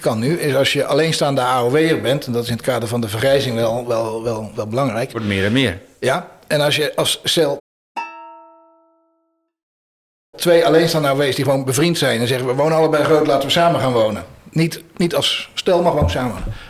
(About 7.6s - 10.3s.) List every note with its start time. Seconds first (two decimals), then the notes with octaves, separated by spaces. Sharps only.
7.96 E4 A5 A#5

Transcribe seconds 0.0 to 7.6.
kan nu, is als je alleenstaande AOW'er bent, en dat is in het kader van de vergrijzing wel, wel, wel, wel belangrijk. Wordt meer en meer. Ja, en als je als stel